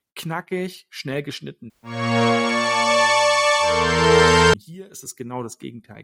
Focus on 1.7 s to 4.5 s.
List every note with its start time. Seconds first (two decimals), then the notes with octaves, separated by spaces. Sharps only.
1.82 A#2 A#3 C#5 C#6
2.32 D5 A5 C#6
3.59 E2 A4 A#4 C6 G6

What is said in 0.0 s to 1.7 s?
knackig, schnell geschnitten.